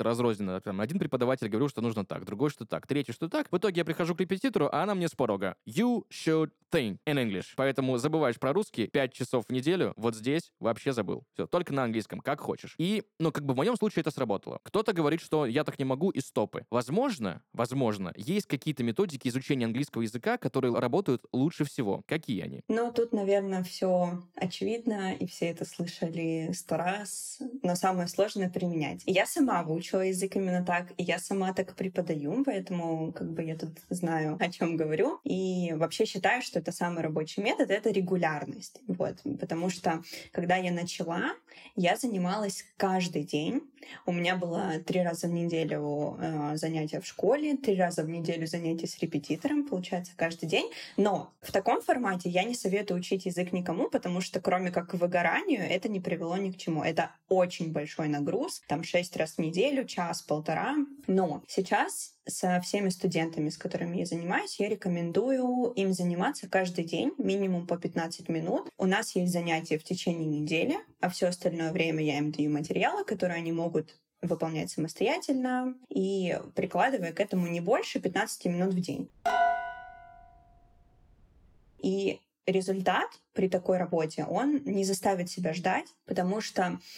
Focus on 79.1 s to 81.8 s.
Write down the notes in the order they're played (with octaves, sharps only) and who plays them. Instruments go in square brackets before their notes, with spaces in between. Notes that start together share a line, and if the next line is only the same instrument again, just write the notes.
[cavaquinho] F5 F#5 B5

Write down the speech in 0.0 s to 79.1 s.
разрозненно, там, один преподаватель говорил, что нужно так, другой, что так, третий, что так. В итоге я прихожу к репетитору, а она мне с порога. You should think in English. Поэтому забываешь про русский 5 часов в неделю, вот здесь вообще забыл. Все, только на английском, как хочешь. И, ну, как бы в моем случае это сработало. Кто-то говорит, что я так не могу, и стопы. Возможно, возможно, есть какие-то методики изучения английского языка, которые работают лучше всего. Какие они? Ну, тут, наверное, все очевидно, и все это слышали сто раз, но самое сложное— применять. Я сама выучила язык именно так, и я сама так преподаю, поэтому как бы я тут знаю, о чем говорю. И вообще считаю, что это самый рабочий метод— это регулярность. Вот. Потому что, когда я начала, я занималась каждый день. У меня было три раза в неделю э, занятия в школе, три раза в неделю занятия с репетитором, получается, каждый день. Но в таком формате я не советую учить язык никому, потому что кроме как к выгоранию, это не привело ни к чему. Это очень большой нагруз, там шесть раз в неделю, час-полтора. Но сейчас со всеми студентами, с которыми я занимаюсь, я рекомендую им заниматься каждый день, минимум по 15 минут. У нас есть занятия в течение недели, а все остальное время я им даю материалы, которые они могут выполнять самостоятельно и прикладывая к этому не больше 15 минут в день.